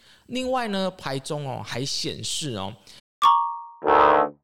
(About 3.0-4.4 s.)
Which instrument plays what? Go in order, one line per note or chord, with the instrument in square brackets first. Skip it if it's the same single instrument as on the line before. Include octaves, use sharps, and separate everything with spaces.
[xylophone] A#5 C#6 D6
[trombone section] D2 D#3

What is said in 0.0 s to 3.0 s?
另外呢，牌中哦还显示哦。